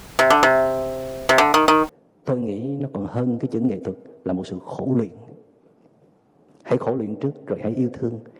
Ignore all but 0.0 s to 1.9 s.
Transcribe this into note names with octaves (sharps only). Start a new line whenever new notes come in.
C3
D3
C3
C3
D3
D#3
D#3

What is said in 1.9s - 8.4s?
tôi nghĩ nó còn hơn cái chữ nghệ thuật là một sự khổ luyện. Hãy khổ luyện trước rồi hãy yêu thương,